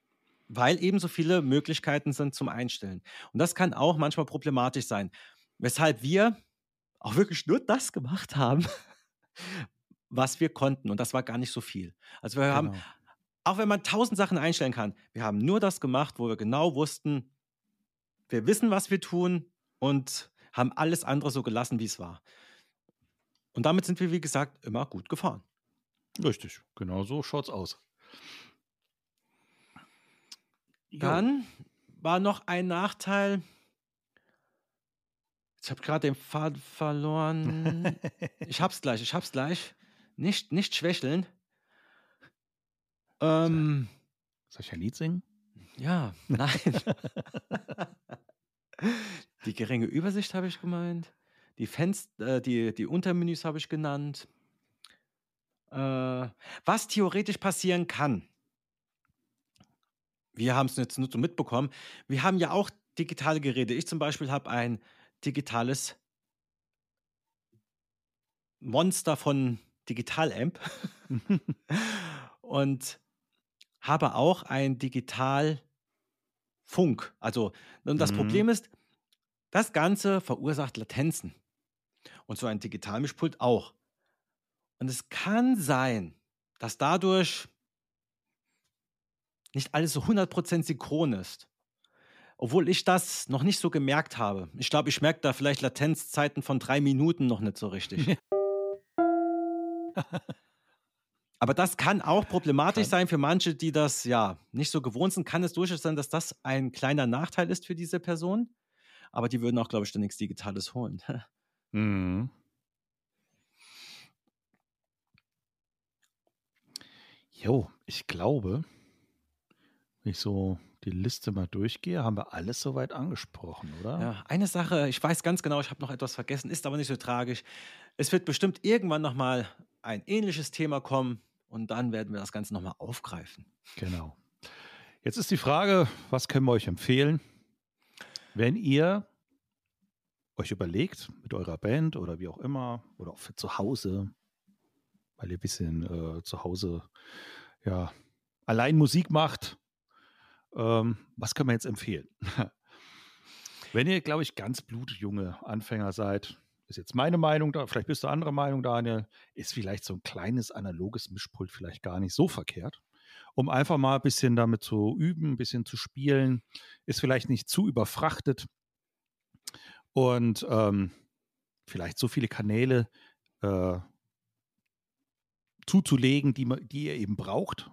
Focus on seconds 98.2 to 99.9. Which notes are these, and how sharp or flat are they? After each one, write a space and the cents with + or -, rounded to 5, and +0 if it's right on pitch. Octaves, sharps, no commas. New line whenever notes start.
G4 +0 D5 +40
E4 +25 F5 -15